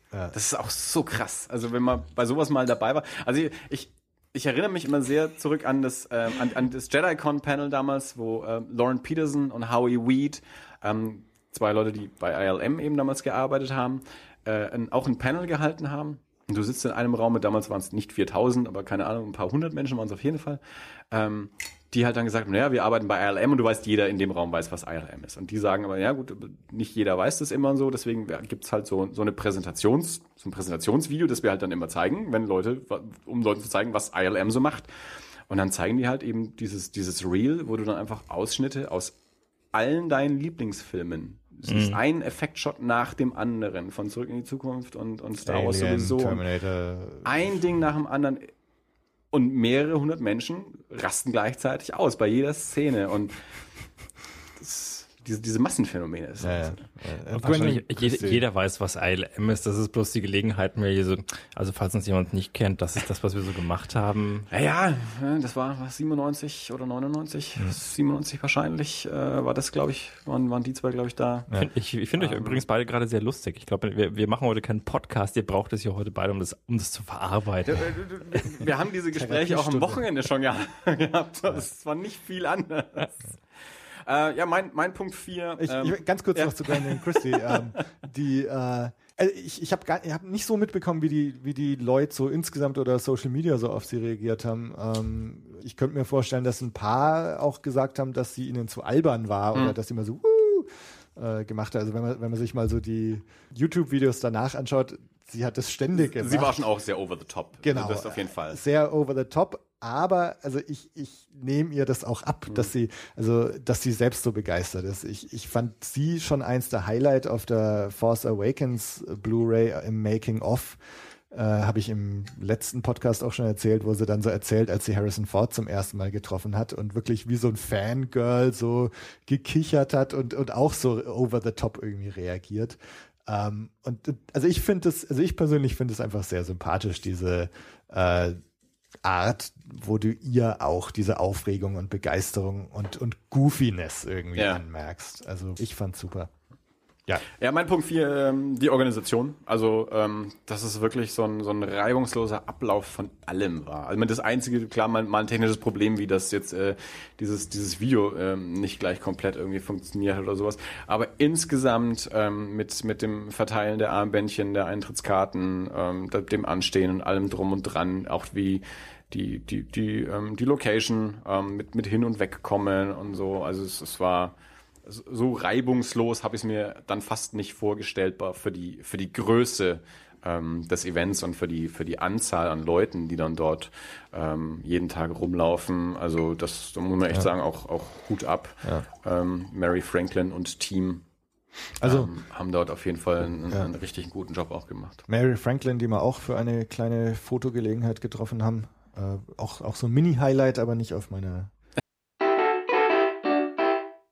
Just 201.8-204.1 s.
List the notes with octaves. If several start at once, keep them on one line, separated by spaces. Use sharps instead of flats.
E4 G4
F#4 A4
B4
F#4 A4
E4 G4
D4 F#4
E4 G4